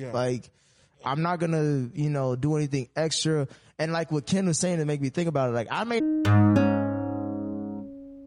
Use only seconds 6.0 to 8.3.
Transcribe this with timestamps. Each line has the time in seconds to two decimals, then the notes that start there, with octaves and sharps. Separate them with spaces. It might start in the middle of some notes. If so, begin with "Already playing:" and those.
Already playing: D#4
6.25 G#2
6.56 C#4